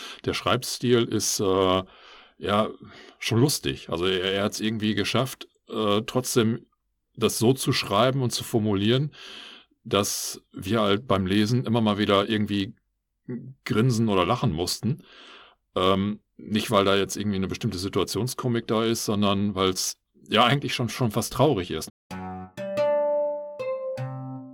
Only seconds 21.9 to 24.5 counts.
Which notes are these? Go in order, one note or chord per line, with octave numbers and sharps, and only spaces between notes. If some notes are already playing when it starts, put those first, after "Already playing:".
F#2
G3
D4
C5
C3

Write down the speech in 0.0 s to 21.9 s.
der Schreibstil ist äh, ja schon lustig. Also er, er hat es irgendwie geschafft, äh, trotzdem das so zu schreiben und zu formulieren, dass wir halt beim Lesen immer mal wieder irgendwie grinsen oder lachen mussten. Ähm, nicht, weil da jetzt irgendwie eine bestimmte Situationskomik da ist, sondern weil es ja eigentlich schon, schon fast traurig ist.